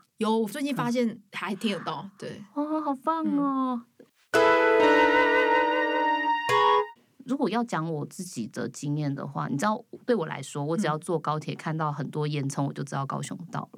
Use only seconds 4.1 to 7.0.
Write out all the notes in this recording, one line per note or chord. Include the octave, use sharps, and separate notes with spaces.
E4 G#4 A4 B4 E5 F#6
D4 D#4 A#5
G#4 B4 C#6